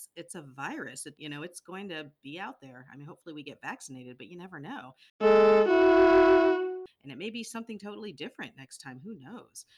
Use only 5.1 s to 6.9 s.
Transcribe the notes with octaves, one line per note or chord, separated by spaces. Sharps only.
G#3 A4
E4 F#4